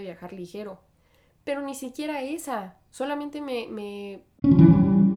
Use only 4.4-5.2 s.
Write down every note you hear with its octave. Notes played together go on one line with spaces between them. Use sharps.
C#4
F3
E3
C#4
G3